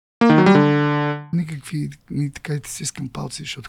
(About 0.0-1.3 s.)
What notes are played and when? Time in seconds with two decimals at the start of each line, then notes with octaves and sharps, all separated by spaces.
0.21 A#3
0.30 D#3
0.38 F#3
0.46 G3
0.55 D3